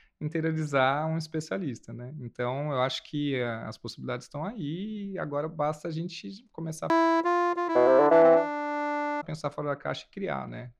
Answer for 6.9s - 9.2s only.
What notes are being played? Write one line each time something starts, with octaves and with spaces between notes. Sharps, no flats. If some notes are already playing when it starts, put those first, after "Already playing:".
Already playing: E4
F4
F4
E4
B2
C3
D3
E3 D4
C4
D4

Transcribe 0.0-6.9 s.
interiorizar um especialista, né? Então, eu acho que uh, as possibilidades estão aí agora basta a gente começar a